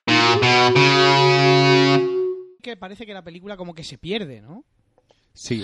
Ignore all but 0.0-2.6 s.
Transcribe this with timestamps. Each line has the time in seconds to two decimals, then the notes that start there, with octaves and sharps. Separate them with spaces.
0.08 A#2 D#4
0.26 F#4
0.36 G#4
0.42 B2 F#4
0.76 C#3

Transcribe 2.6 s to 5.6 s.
que parece que la película como que se pierde, ¿no? sí,